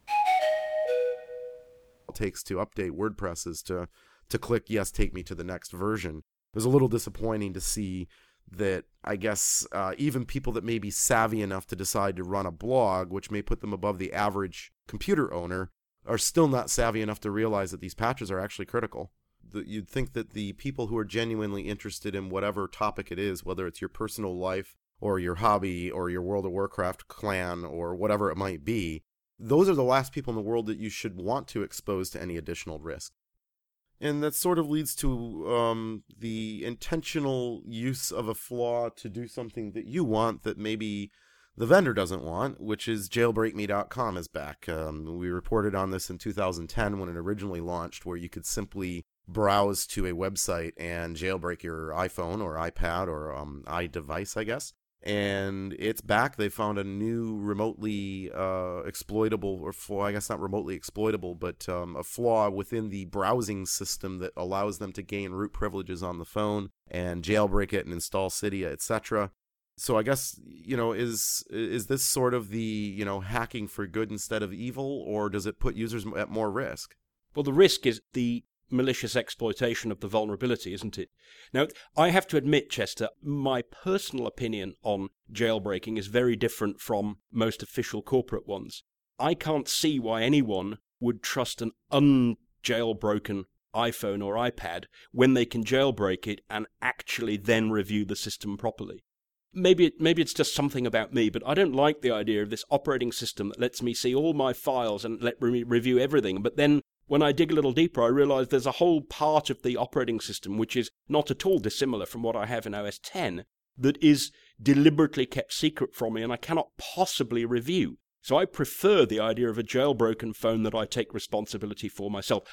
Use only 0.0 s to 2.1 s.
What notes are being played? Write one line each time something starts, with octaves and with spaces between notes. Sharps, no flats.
G#5
F#5
D#5
B4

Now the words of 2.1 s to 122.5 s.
it takes to update WordPress is to to click yes, take me to the next version. It was a little disappointing to see that I guess uh, even people that may be savvy enough to decide to run a blog, which may put them above the average computer owner, are still not savvy enough to realize that these patches are actually critical. The, you'd think that the people who are genuinely interested in whatever topic it is, whether it's your personal life or your hobby or your World of Warcraft clan or whatever it might be, those are the last people in the world that you should want to expose to any additional risk. And that sort of leads to um, the intentional use of a flaw to do something that you want that maybe the vendor doesn't want, which is jailbreakme.com is back. Um, we reported on this in 2010 when it originally launched, where you could simply browse to a website and jailbreak your iPhone or iPad or um, iDevice, I guess and it's back. They found a new remotely uh, exploitable, or flaw, I guess not remotely exploitable, but um, a flaw within the browsing system that allows them to gain root privileges on the phone and jailbreak it and install Cydia, etc. So I guess you know is is this sort of the you know hacking for good instead of evil, or does it put users at more risk? Well, the risk is the malicious exploitation of the vulnerability, isn't it? Now, I have to admit, Chester, my personal opinion on jailbreaking is very different from most official corporate ones. I can't see why anyone would trust an unjailbroken iPhone or iPad when they can jailbreak it and actually then review the system properly. Maybe it, maybe it's just something about me, but I don't like the idea of this operating system that lets me see all my files and let me review everything, but then when I dig a little deeper, I realize there's a whole part of the operating system which is not at all dissimilar from what I have in OS 10 that is deliberately kept secret from me and I cannot possibly review. So I prefer the idea of a jailbroken phone that I take responsibility for myself.